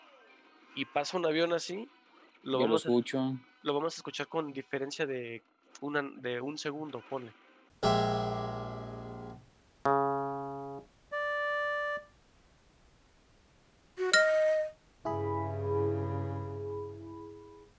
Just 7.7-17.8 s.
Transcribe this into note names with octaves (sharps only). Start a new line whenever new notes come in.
A#1 G#3 G4 E5
C#3
D5
F#4
D#5 F6 A#6
G2 C#3 E4 G#4 B5